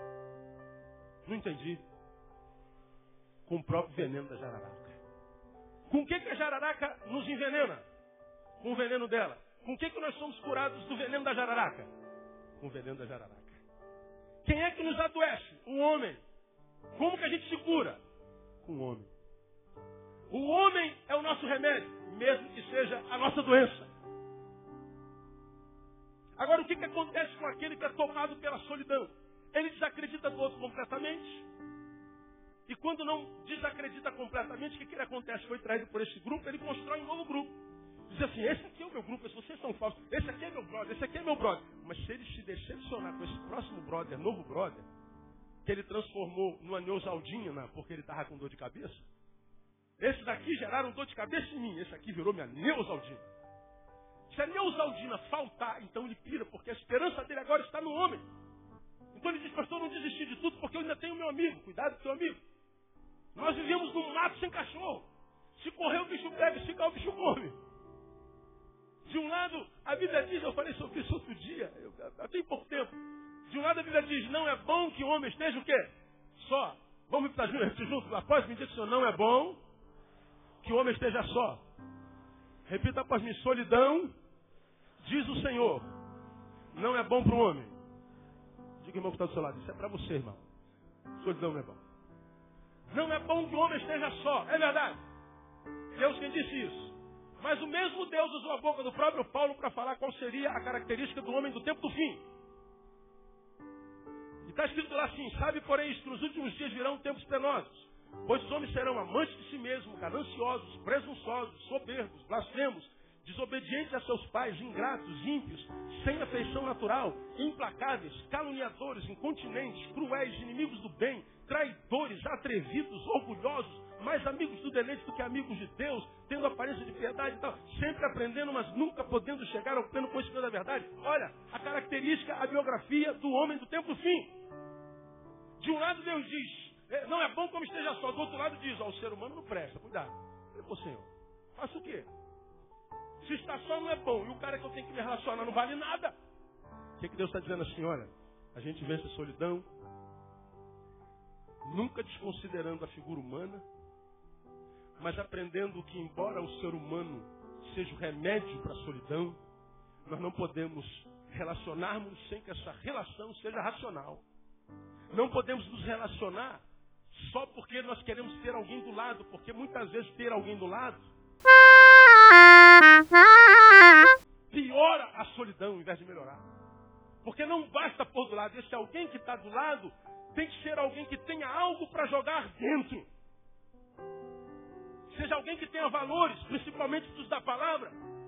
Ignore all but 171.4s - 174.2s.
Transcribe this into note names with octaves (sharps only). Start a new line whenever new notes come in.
C5
A#4
A4
F4
D#4
F4
A4
A#4
G4
A#4
A4
G4
F4
D#4
C5